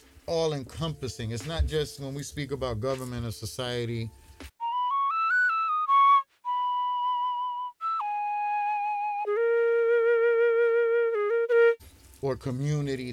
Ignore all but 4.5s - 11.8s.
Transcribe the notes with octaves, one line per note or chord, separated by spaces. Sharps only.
A#5
B5
C#6
E6
F#6
E6
D#6
C#6
B5
E6
G#5
G#4
A#4
A#4
G#4
A#4
B4
A#4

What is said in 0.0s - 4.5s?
all encompassing. It's not just when we speak about government or society